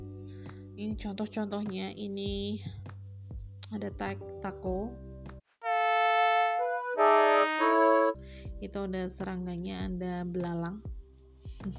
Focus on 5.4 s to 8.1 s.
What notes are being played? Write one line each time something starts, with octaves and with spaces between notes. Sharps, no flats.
A4 F5
B4
D#4 G#4 D5 E5 A5
E4 A4 C#5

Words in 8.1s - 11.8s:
Itu ada serangganya ada belalang